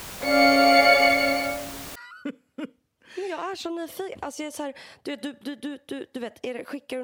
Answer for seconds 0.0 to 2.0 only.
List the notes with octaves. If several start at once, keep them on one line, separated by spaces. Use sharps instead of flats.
C#4 D5 F5 C#7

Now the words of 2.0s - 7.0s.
Jag är så nyfiken. Alltså jag är så här, du, du, du, du, du, vet, är det, skickar du